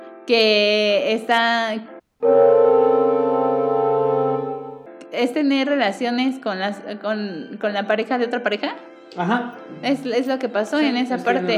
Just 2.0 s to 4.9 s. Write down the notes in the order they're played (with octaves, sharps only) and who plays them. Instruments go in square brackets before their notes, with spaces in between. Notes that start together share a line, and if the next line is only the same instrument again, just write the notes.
[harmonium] C#3 C4 A4 [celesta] A#4 C#5